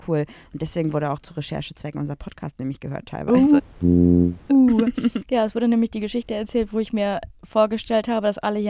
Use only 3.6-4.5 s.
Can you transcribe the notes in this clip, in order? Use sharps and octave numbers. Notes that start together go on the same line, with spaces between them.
F2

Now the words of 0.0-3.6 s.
cool. Und deswegen wurde auch zu Recherchezwecken unser Podcast nämlich gehört teilweise.